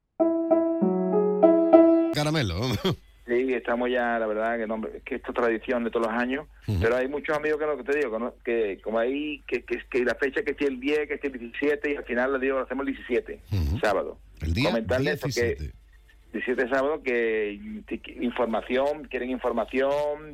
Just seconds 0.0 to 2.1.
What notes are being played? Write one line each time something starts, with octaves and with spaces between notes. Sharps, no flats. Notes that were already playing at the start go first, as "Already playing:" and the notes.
E4
E4
F#3
G#4
E4
E4